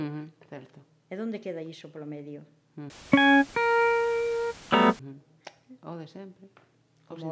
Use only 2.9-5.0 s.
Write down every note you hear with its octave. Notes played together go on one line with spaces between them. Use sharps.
C#4 G#5
A#4
F#3 G3 A3 B3 A#5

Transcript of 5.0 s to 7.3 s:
-huh. O de sempre. Como